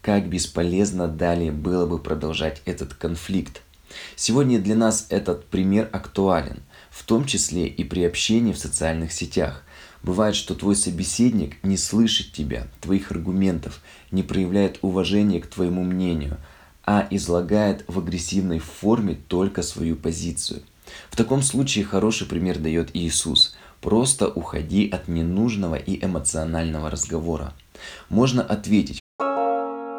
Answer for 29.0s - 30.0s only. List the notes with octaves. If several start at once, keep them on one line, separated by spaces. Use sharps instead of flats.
C#4 C#5 G#5 E6
A#3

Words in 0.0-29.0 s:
как бесполезно далее было бы продолжать этот конфликт. Сегодня для нас этот пример актуален, в том числе и при общении в социальных сетях. Бывает, что твой собеседник не слышит тебя, твоих аргументов, не проявляет уважения к твоему мнению, а излагает в агрессивной форме только свою позицию. В таком случае хороший пример дает Иисус. Просто уходи от ненужного и эмоционального разговора. Можно ответить